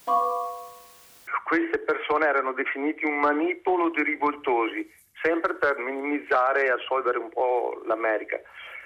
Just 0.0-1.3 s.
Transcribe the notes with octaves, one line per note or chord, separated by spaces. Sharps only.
B4 F5 B5 C#6 D6